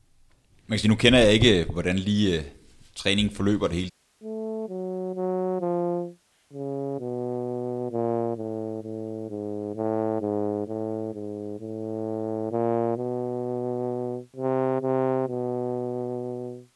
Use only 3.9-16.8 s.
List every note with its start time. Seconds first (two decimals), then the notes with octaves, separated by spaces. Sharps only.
4.23 A3
4.69 F#3
5.15 F#3
5.61 F3
6.53 C#3
6.99 B2
7.91 A#2
8.37 A2
8.83 A2
9.30 G#2
9.75 A2
10.21 G#2
10.67 A2
11.14 G#2
11.60 A2
12.52 A#2
12.97 B2
14.36 C3
14.82 C3
15.28 B2